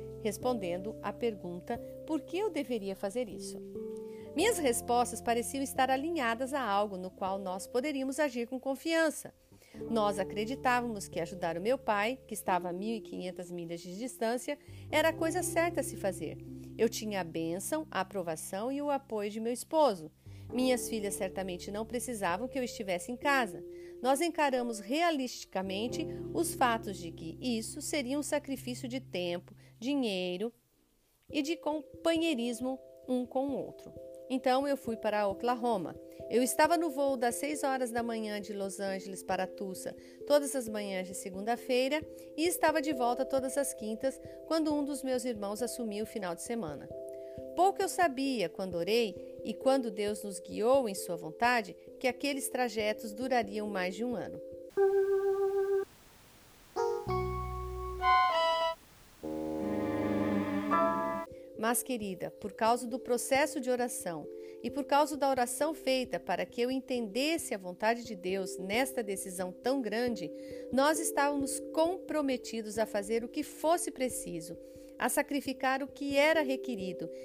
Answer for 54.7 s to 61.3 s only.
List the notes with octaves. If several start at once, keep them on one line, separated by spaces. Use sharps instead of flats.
G4
F#4 G#4 A#4
B1 F#4 C#6
F#5 C6
E5 B5
D#2
G#2 G#3 D4
C#2 E4 A5 D6